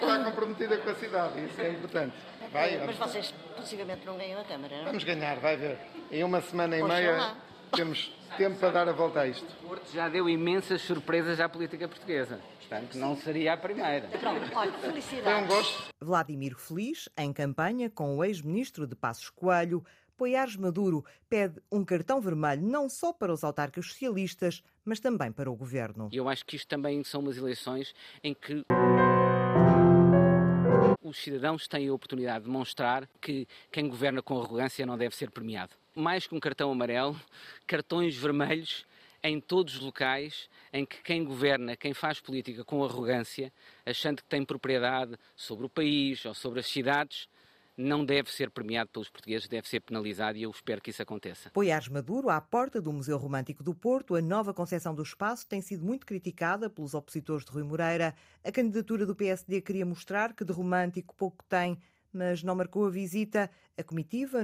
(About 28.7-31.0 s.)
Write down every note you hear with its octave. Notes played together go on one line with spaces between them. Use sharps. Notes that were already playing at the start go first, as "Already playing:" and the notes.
Already playing: B2 F#3 B3 C5
C5
F2 C3 F3
C#5
B4
B2 G3 A#3 C5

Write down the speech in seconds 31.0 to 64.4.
os cidadãos têm a oportunidade de demonstrar que quem governa com arrogância não deve ser premiado. Mais que um cartão amarelo, cartões vermelhos em todos os locais em que quem governa, quem faz política com arrogância, achando que tem propriedade sobre o país ou sobre as cidades, não deve ser premiado pelos portugueses, deve ser penalizado e eu espero que isso aconteça. Poiares Maduro, à porta do Museu Romântico do Porto, a nova concepção do espaço tem sido muito criticada pelos opositores de Rui Moreira. A candidatura do PSD queria mostrar que de romântico pouco tem, mas não marcou a visita. A comitiva,